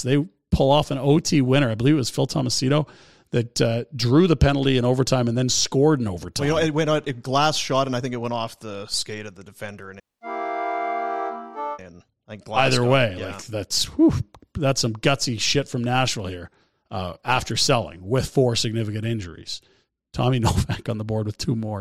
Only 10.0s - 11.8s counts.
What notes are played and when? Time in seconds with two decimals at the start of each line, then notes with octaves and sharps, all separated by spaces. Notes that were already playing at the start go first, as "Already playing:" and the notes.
10.23 A#3 E4 G4 F5
11.55 D4 A4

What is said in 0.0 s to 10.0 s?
They pull off an OT winner. I believe it was Phil Tomasino that uh, drew the penalty in overtime and then scored in overtime. Well, you know, it went out. It glass shot, and I think it went off the skate of the defender and